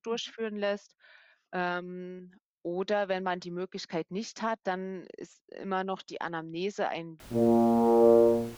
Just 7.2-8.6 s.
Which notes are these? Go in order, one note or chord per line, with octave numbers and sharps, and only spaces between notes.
A#2